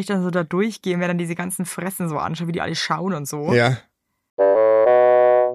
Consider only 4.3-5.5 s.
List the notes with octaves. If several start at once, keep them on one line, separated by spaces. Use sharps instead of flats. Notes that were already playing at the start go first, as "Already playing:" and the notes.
G2
A2
B2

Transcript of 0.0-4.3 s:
wenn ich dann so da durchgehe und mir dann diese ganzen Fressen so anschaue, wie die alle schauen und so, Ja.